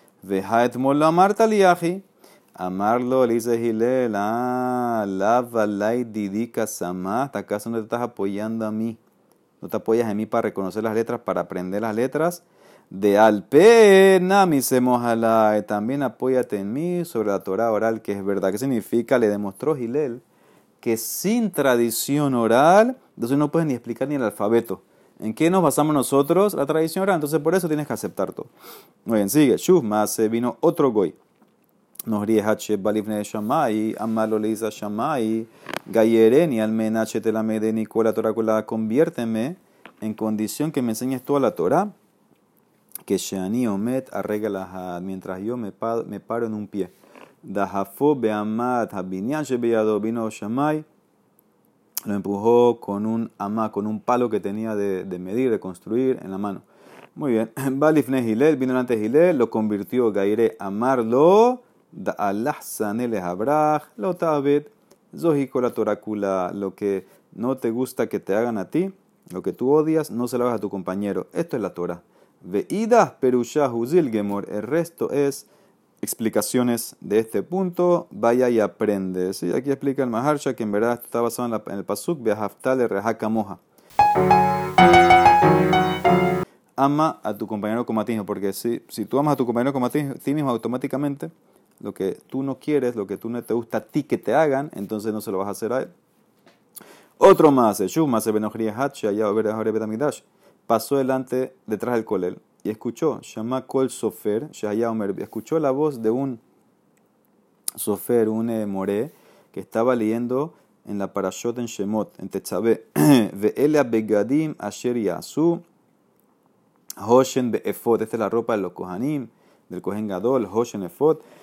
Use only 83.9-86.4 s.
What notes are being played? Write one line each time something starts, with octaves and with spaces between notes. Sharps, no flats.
G#5
F#2 D3 F#3
G#5
F2 F3 F#5
F#5
F#5
G#5
F2 D#3 F#3
F#5
F2 D3 F#3 F5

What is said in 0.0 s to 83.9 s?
Veja la Marta liaji. Amarlo le dice Hilel, ah, la valay didika sama. ¿Hasta acaso no te estás apoyando a mí? No te apoyas en mí para reconocer las letras, para aprender las letras de Alpe, Nami se también apóyate en mí sobre la Torah oral, que es verdad. ¿Qué significa? Le demostró Gilel que sin tradición oral, entonces no puedes ni explicar ni el alfabeto. ¿En qué nos basamos nosotros? La tradición oral. Entonces por eso tienes que aceptar todo. Muy bien, sigue. Shuf se vino otro goy. Nos H. balifne shamai, amalo le dice shamai, gayereni almenache te la medeni la Torah conviérteme en condición que me enseñes toda la Torah que Sheani Omet arregla mientras yo me paro, en un pie. Dahafo beamat habinyan shebeyado vino Shamay lo empujó con un ama, con un palo que tenía de, de, medir, de construir en la mano. Muy bien. Balifne Hilel, vino delante de Hilel, lo convirtió Gaire Amarlo, Allah sanele abraj, lo tabet, zohiko la torácula, lo que no te gusta que te hagan a ti, lo que tú odias, no se lo hagas a tu compañero. Esto es la Torah. Veida Perushahu Zilgemor. El resto es explicaciones de este punto. Vaya y aprende. Aquí explica el Maharsha que en verdad está basado en, el Pasuk. Behaftale Rehaka Moja.